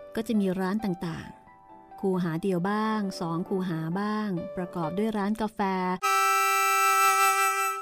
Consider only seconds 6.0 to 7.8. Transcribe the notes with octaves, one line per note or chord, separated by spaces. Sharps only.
G4 E6